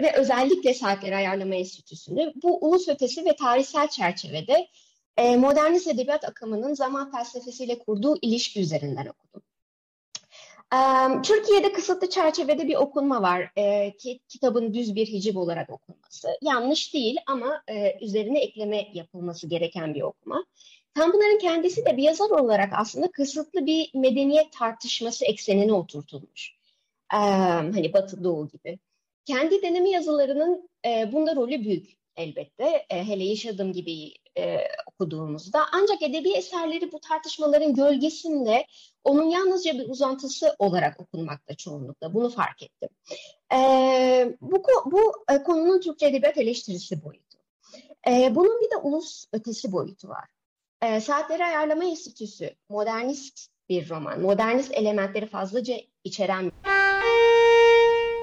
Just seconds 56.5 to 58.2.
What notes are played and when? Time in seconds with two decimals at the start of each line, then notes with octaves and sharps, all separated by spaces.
56.65 G4
57.03 A#4